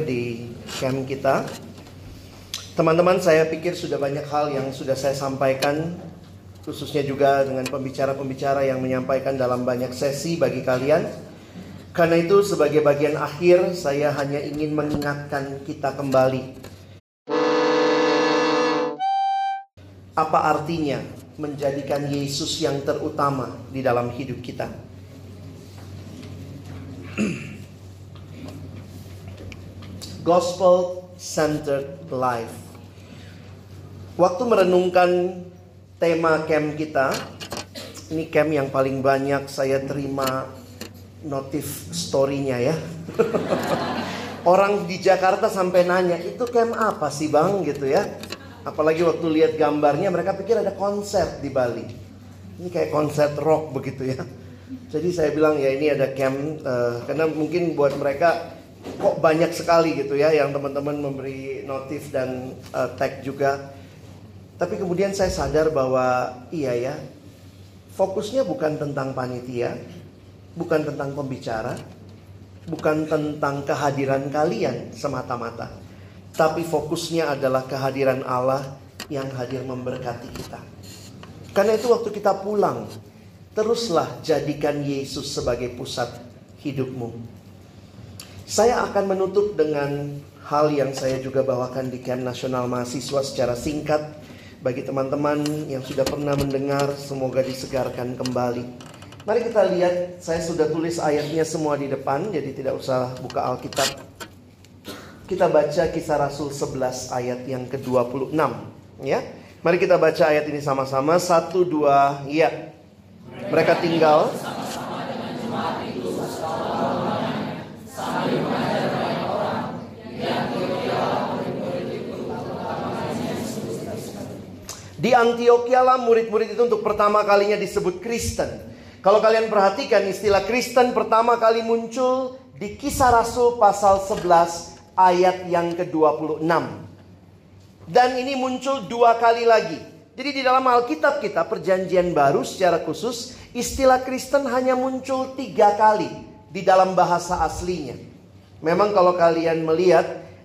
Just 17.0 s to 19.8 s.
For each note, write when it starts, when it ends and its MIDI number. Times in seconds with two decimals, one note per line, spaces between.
17.30 18.93 50
17.30 18.93 51
17.30 18.93 59
18.99 19.57 79